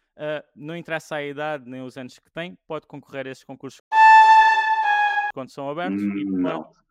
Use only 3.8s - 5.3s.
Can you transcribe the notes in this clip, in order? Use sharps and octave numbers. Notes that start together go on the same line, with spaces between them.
A5
G#5